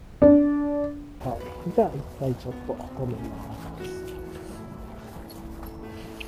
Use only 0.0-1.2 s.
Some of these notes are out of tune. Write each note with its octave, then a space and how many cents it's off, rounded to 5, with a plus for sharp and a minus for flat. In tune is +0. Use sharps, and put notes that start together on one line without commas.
D4 -20